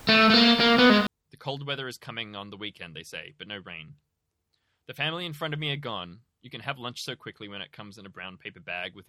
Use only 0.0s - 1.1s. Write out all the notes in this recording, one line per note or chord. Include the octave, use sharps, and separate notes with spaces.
A3
A3
A#3
A#3
B3
G#3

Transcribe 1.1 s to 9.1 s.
The cold weather is coming on the weekend, they say, but no rain. The family in front of me are gone. You can have lunch so quickly when it comes in a brown paper bag with